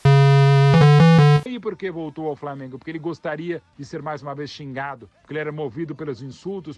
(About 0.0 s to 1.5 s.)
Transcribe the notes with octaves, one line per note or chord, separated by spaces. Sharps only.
C#3
E3
D3
E3
D3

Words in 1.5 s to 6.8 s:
E por que voltou ao Flamengo? Porque ele gostaria de ser mais uma vez xingado, porque ele era movido pelos insultos,